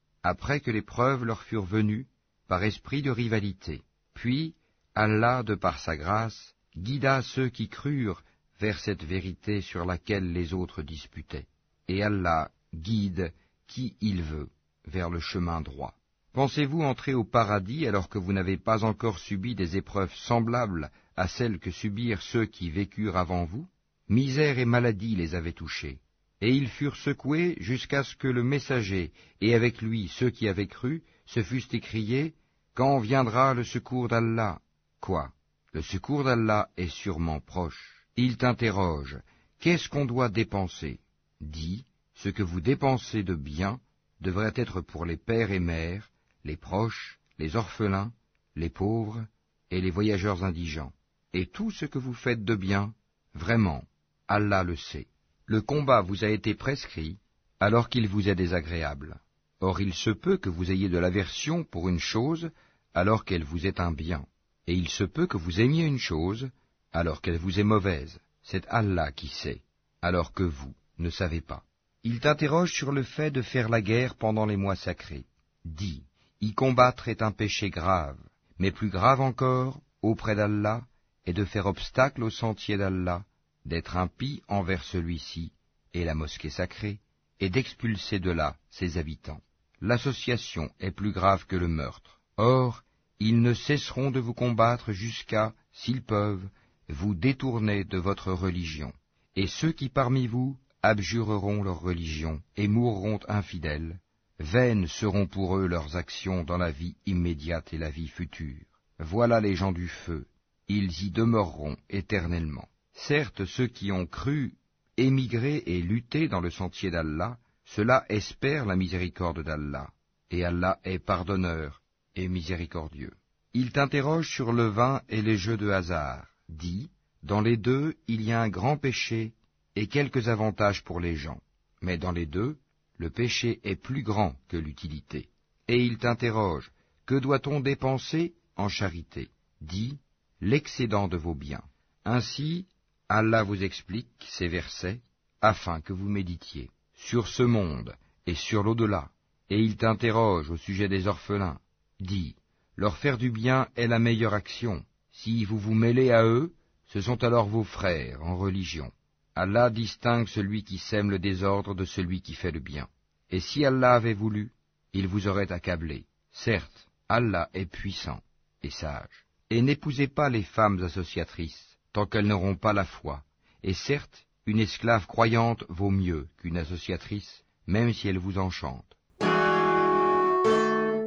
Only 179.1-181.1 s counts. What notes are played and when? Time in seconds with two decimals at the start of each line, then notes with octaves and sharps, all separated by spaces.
179.21 E2 G2 E3 G#3 F#4 G#4
180.44 D#3 A3 A4